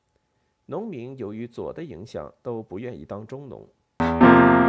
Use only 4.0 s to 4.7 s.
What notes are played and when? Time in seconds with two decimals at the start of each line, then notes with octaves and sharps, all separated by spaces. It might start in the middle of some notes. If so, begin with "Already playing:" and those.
Already playing: E2
4.21 C3 F3 A#3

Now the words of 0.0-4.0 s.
农民由于左的影响，都不愿意当中农，